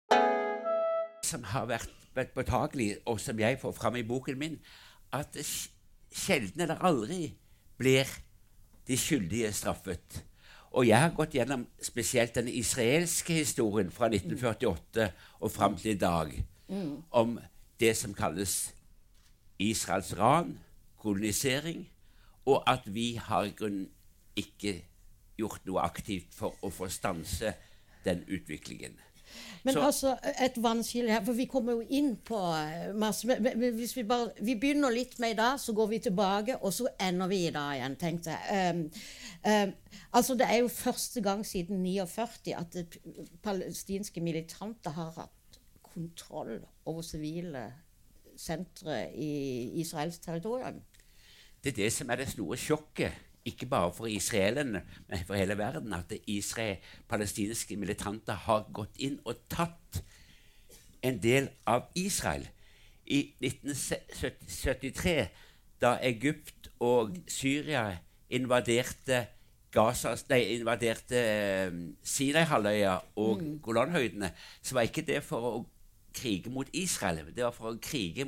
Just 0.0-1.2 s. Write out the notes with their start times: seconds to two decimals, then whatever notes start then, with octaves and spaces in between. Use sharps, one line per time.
0.11 A3 B3 C#4 G#4
0.65 E5